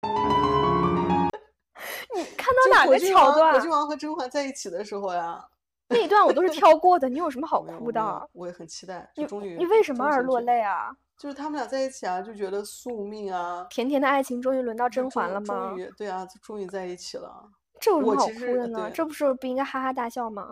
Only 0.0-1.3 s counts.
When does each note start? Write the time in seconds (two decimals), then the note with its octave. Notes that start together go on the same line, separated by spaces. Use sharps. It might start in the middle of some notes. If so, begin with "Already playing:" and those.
0.03 G#3 A5
0.16 B5
0.24 D2
0.30 B5
0.43 C#3 C6
0.63 F3 C#6
0.83 F#2 D6
0.97 A#5
1.03 F#2
1.10 G#5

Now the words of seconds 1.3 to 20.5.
你看到哪个桥段？果郡王和甄嬛在一起的时候呀，那一段我都是跳过的。你有什么好哭的？我也很期待。你终于，你为什么而落泪啊？就是他们俩在一起啊，就觉得宿命啊，甜甜的爱情终于轮到甄嬛了吗？终于，对啊，终于在一起了。这有什么好哭的呢？这不是不应该哈哈大笑吗？